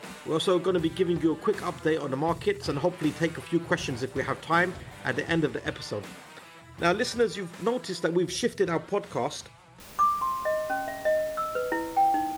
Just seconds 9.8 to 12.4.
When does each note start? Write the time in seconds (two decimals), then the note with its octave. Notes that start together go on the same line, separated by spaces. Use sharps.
9.99 D6
10.21 C6
10.45 D#5
10.70 C#4
10.88 E5
11.05 D#5
11.37 E6
11.55 B4
11.72 E4
11.97 G5
12.14 D#4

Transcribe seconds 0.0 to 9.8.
We're also going to be giving you a quick update on the markets and hopefully take a few questions if we have time at the end of the episode. Now, listeners, you've noticed that we've shifted our podcast.